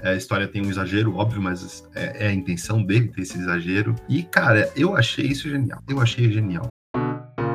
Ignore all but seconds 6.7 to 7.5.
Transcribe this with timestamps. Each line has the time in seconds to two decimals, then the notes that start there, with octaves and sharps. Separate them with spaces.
6.94 B2 D3
7.38 A#2 C#3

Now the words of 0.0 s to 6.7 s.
A história tem um exagero, óbvio, mas é, é a intenção dele ter esse exagero. E, cara, eu achei isso genial. Eu achei genial.